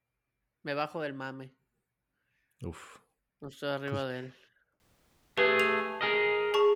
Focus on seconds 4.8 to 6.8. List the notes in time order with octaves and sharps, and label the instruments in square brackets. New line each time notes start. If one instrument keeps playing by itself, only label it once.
[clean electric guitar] A3 G#4 [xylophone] G4 B4
[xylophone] F7
[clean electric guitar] G#4 A#4 D#5
[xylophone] G#4 A5 C#6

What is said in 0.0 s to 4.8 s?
me bajo del mame. Uf. No estoy arriba de él.